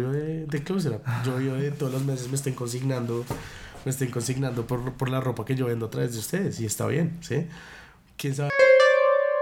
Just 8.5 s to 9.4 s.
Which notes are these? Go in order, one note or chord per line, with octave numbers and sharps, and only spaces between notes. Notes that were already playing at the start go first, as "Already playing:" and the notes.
Already playing: C#5
C5
D5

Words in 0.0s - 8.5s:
vivo de, de Closer Up. Yo vivo de todos los meses me estén consignando, me estén consignando por, por la ropa que yo vendo a través de ustedes y está bien, ¿sí? Quién sabe